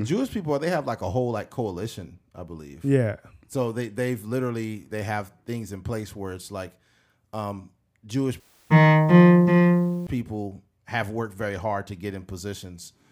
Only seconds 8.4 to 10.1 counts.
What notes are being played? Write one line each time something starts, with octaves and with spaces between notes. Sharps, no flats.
D#3
F3
F3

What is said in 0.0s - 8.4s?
Jewish people they have like a whole like coalition, I believe. Yeah. So they they've literally they have things in place where it's like um, Jewish